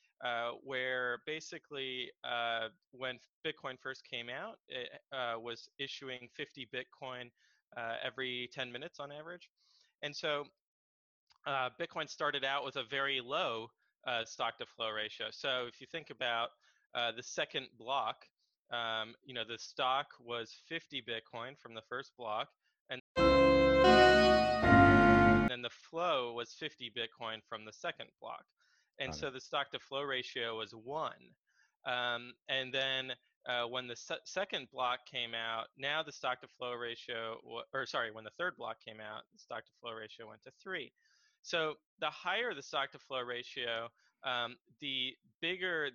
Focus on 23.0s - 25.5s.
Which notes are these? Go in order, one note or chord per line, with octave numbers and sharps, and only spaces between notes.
C#2 E3 C5 E6
A3 F#4 D#5
G1 A2 C#4 F4 F5 A#6